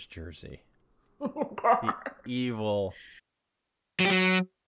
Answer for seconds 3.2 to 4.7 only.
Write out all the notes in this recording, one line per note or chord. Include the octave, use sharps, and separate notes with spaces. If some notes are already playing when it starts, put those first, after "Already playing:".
F#3
G4
F#3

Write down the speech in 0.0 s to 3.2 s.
jersey. The evil